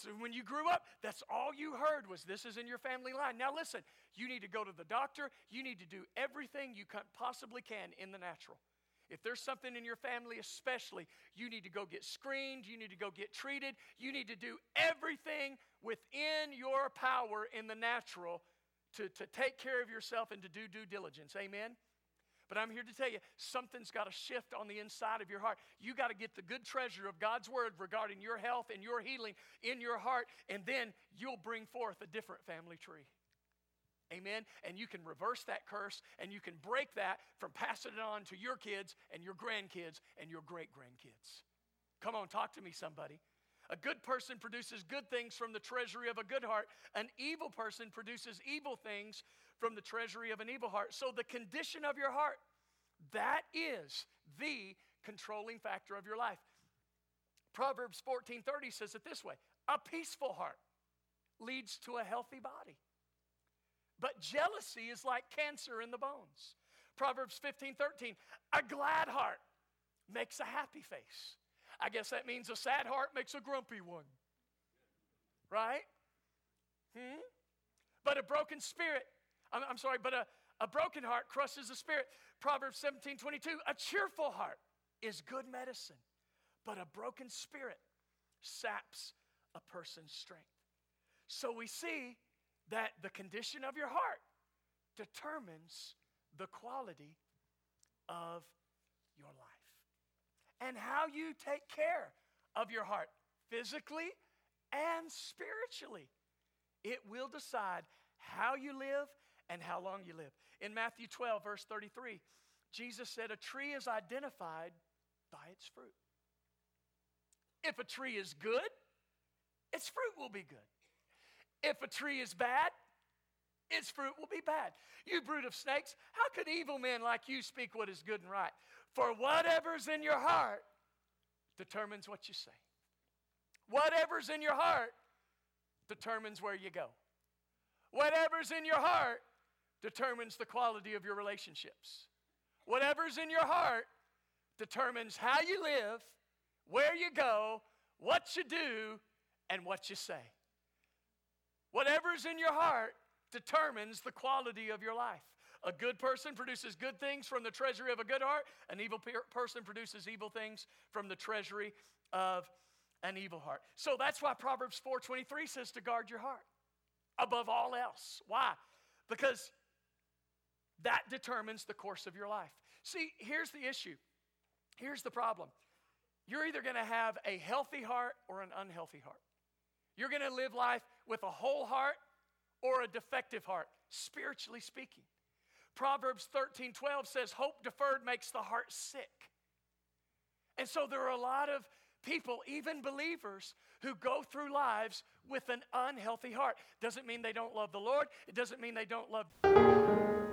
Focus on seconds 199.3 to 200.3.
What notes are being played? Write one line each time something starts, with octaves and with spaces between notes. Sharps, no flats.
G4
A#2 G#4
G#3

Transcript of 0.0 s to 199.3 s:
when you grew up, that's all you heard was this is in your family line. Now, listen, you need to go to the doctor. You need to do everything you possibly can in the natural. If there's something in your family, especially, you need to go get screened, you need to go get treated, you need to do everything within your power in the natural to, to take care of yourself and to do due diligence. Amen? But I'm here to tell you, something's got to shift on the inside of your heart. You got to get the good treasure of God's word regarding your health and your healing in your heart, and then you'll bring forth a different family tree. Amen. And you can reverse that curse and you can break that from passing it on to your kids and your grandkids and your great grandkids. Come on, talk to me, somebody. A good person produces good things from the treasury of a good heart. An evil person produces evil things from the treasury of an evil heart. So, the condition of your heart, That is the controlling factor of your life. Proverbs 14:30 says it this way: a peaceful heart leads to a healthy body. But jealousy is like cancer in the bones. Proverbs 15 13, a glad heart makes a happy face. I guess that means a sad heart makes a grumpy one. Right? Hmm? But a broken spirit, I'm, I'm sorry, but a, a broken heart crushes the spirit. Proverbs 17 22, a cheerful heart is good medicine, but a broken spirit saps a person's strength. So we see that the condition of your heart determines the quality of your life and how you take care of your heart physically and spiritually. It will decide how you live and how long you live. In Matthew 12, verse 33, Jesus said, A tree is identified by its fruit. If a tree is good, its fruit will be good. If a tree is bad, its fruit will be bad. You brood of snakes, how could evil men like you speak what is good and right? For whatever's in your heart determines what you say. Whatever's in your heart determines where you go. Whatever's in your heart determines the quality of your relationships. Whatever's in your heart determines how you live, where you go, what you do, and what you say. Whatever's in your heart determines the quality of your life. A good person produces good things from the treasury of a good heart. An evil person produces evil things from the treasury of an evil heart. So that's why Proverbs 4:23 says to guard your heart above all else. Why? Because that determines the course of your life. See, here's the issue. Here's the problem. You're either going to have a healthy heart or an unhealthy heart. You're going to live life with a whole heart or a defective heart, spiritually speaking. Proverbs 13 12 says, Hope deferred makes the heart sick. And so there are a lot of people, even believers, who go through lives with an unhealthy heart. Doesn't mean they don't love the Lord, it doesn't mean they don't love